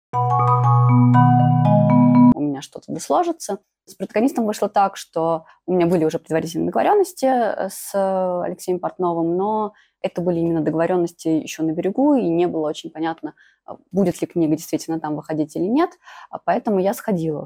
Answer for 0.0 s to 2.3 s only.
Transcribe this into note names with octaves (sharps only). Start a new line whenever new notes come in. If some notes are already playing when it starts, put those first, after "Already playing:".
B2 F#5 B5
G#5 C#6
B2
B5 D#6
B2 G#5 C#6
B3
D#3 F#5 B5
D#3
G#3 D#5 G#5
B3
B3